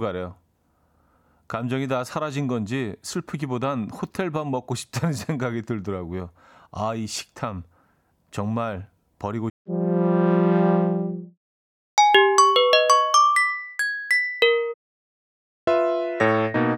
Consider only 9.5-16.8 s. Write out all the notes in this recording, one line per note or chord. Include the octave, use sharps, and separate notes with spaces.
F3 G3
G#5
G4
C#6
B4
D#5
C#6
D6
B6
G#6
B6
A#4
F4 B4 E5
A2 A4 C#5 A#6
B2 A#3 D#4